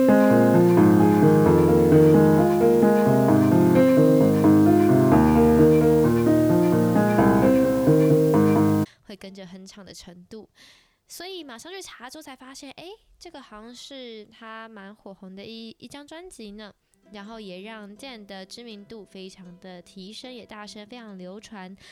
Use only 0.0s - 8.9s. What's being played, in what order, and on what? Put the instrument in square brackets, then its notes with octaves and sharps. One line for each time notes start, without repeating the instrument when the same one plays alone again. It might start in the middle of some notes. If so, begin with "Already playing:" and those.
Already playing: [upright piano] C4
G#3
A#2
F3
G#2
G#4
D#3
F2
A#3
D#3
G#3
F4
A#3
G#3
C3
G#2
F3
C4
D#3
G#2
G#2
F4
C3
D#2
A#3
D#3
A#3
A#2
D#4
F3
A#2
G#3
C2
C4
C4
D#3
D#3
G#2
G#2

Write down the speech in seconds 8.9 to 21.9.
会跟着哼唱的程度。所以马上去查之后才发现，哎，这个好像是他蛮火红的一一张专辑呢。然后也让 Dan 的知名度非常的提升，也大声非常流传。